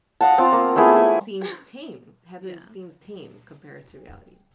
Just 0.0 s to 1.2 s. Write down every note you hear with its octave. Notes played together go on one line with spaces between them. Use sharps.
D#5 F5 F#5 A5
C4 F4
A#3
A3 B3 E4 G#4
G#5